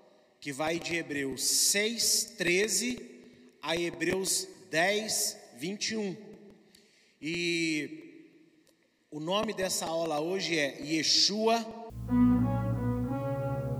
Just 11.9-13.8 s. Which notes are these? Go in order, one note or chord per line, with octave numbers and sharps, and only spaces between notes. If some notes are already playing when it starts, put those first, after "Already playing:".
Already playing: B1 A#2
B3
C#4
B3
C#2 B2 C#4